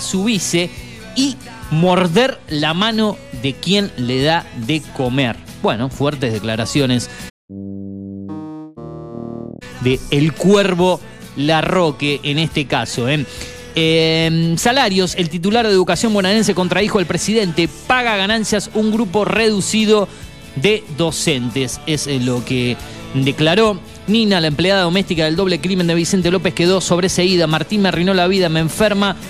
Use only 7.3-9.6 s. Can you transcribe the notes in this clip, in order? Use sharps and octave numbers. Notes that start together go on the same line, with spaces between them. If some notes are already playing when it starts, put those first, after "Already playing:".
G2
D#3
D#2 A#2
D#1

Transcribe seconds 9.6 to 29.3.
de El Cuervo Larroque en este caso. ¿eh? Eh, salarios, el titular de Educación bonaerense contradijo al presidente, paga ganancias un grupo reducido de docentes. Es eh, lo que declaró. Nina, la empleada doméstica del doble crimen de Vicente López, quedó sobreseída. Martín me arruinó la vida, me enferma